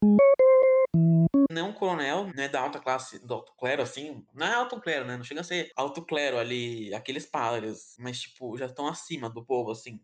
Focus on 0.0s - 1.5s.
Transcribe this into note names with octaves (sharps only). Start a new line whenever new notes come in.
G#3
C#5
C5
C5
E3
C#4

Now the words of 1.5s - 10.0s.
não é um coronel, não é da alta classe, do alto clero, assim. Não é alto clero, né? Não chega a ser alto clero ali, aqueles padres, mas, tipo, já estão acima do povo, assim